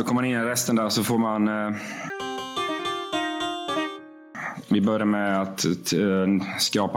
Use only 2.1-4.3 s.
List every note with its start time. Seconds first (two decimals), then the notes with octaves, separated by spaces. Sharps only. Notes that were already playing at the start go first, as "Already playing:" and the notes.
Already playing: G4
2.20 C4
2.38 C4
2.57 F4 G4
2.68 D#4
2.79 F4
2.85 G4
3.13 D#4 F4
3.40 F4
3.68 C#4 G4
3.76 D#4